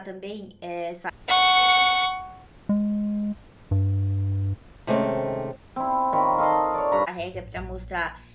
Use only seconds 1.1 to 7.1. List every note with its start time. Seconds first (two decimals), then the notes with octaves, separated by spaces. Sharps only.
1.28 F#5 C#6
2.69 G#3
3.71 G2
4.87 C3 D#3 G#3 A3 C4 C#4
5.76 C4 E4
6.13 D#3 F4 C#5 B5
6.38 F4 A4 D#5 F5
6.74 C#5 D5
6.92 G2 C#5 A#5 B5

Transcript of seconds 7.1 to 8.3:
regra para mostrar